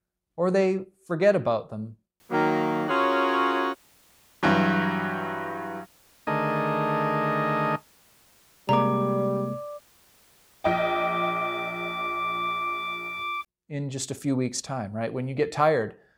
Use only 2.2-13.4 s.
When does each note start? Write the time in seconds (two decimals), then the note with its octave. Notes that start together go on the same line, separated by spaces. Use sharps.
2.31 D#3 F#3 A#3
2.89 C#4 F4 F#4 G#4 A#4 C#5
4.43 G2 E3 F#3 G3
6.27 D3 D#3 A3 G#4 A#4 D#5
8.69 C3 G3 G#3 A#3 D5 A#5 D6
10.64 A#1 D#5 G5 D6